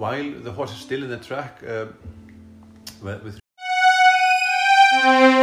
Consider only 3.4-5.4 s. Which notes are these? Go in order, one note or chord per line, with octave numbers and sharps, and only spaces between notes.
F#5
D#7
G5
C4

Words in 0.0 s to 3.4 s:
while the horse is still in the track, uh, with